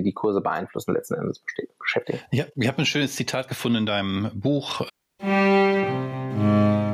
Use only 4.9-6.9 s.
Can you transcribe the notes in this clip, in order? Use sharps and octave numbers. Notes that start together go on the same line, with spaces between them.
G3 G4
C3
G#2